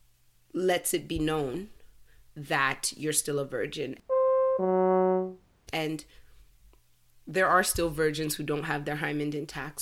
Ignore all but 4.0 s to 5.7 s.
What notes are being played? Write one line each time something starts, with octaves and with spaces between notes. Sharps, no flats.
C5
F#3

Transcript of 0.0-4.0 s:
lets it be known that you're still a virgin.